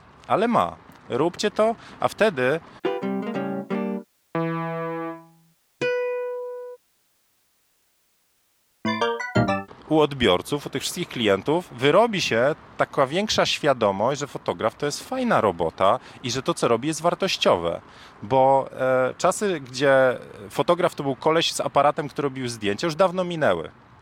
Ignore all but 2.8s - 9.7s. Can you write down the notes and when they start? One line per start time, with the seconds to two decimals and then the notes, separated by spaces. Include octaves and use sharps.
2.85 F4 G4 B4
3.02 C3 G3
3.22 G#3 A#3
3.34 C#2 A2 G3 C#4
3.70 G3 A#3 C4 D4
4.35 E3
5.81 B4
8.85 A2 B4 C6 A6 D7
9.01 A#3 A#4 D5 G6 G#6
9.20 F#5 B5
9.35 B1 E2 A#2 G3 D#4 F5
9.47 G2 G4 D5 A5 E6